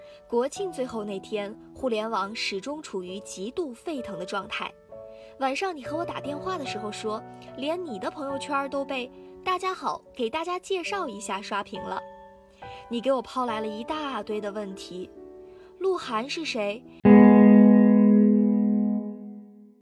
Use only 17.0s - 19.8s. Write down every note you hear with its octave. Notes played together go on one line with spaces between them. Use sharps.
G#3 B3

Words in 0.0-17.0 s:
国庆最后那天，互联网始终处于极度沸腾的状态。晚上你和我打电话的时候说，连你的朋友圈都被“大家好，给大家介绍一下”刷屏了。你给我抛来了一大堆的问题。鹿晗是谁？